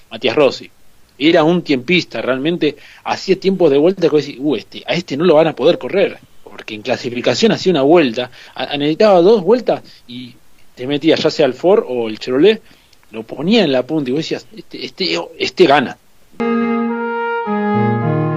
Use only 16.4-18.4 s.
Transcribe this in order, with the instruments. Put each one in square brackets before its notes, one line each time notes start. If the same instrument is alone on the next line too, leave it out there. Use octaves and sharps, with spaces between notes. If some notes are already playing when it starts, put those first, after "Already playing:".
Already playing: [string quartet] A#3 [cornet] G#4
[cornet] A#4
[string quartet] G#3 [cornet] G#4
[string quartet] A#2
[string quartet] D#3 [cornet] F4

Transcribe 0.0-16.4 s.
Matías Rossi. Era un tiempista realmente hacía tiempos de vuelta que decía, uh, este, a este no lo van a poder correr porque en clasificación hacía una vuelta necesitaba dos vueltas y te metías ya sea el Ford o el Chevrolet, lo ponía en la punta y vos decías, este, este, este gana,